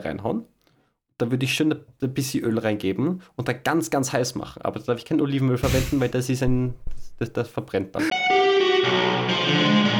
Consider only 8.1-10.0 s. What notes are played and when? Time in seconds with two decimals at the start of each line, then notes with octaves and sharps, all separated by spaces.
8.12 F#5
8.30 G4
8.61 F#4
8.84 B1
9.29 F3
9.47 D3
9.59 G#3
9.85 A#2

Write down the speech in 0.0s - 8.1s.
reinhauen. Da würde ich schön ein bisschen Öl reingeben und dann ganz, ganz heiß machen. Aber da darf ich kein Olivenöl verwenden, weil das ist ein, das, das verbrennt dann.